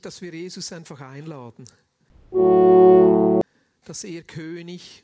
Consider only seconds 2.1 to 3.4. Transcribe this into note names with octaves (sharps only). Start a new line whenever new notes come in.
A2 F#3 F#4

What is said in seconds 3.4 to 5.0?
dass er König